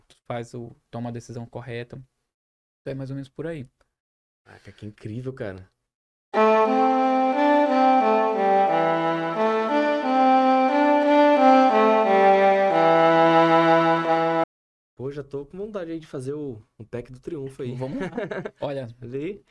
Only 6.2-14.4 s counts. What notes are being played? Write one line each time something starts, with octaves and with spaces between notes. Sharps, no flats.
A3
C4
D4
C4
A3
G3
E3
A3
D4
C4
D4
D4
C4
A3
G3
E3
E3